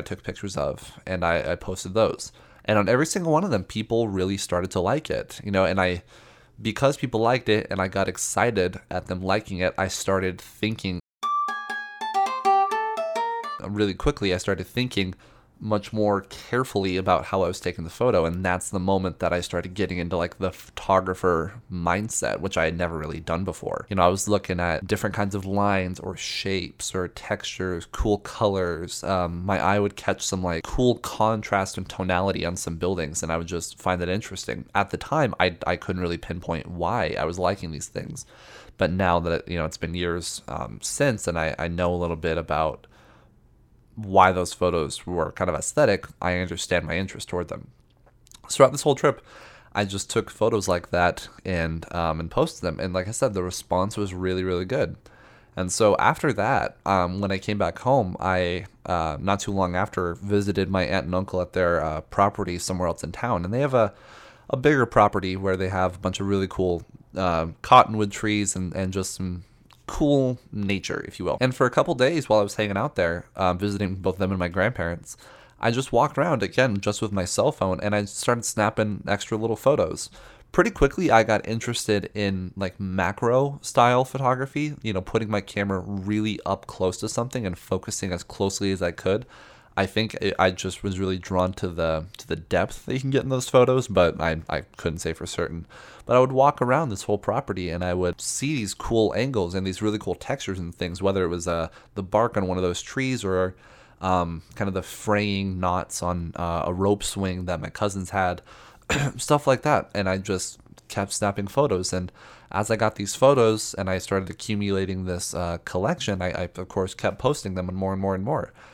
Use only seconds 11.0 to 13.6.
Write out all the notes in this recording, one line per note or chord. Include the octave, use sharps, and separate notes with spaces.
D6
G#5
G#5
A5
G4
C5
G4
A4
E5
A#4
D5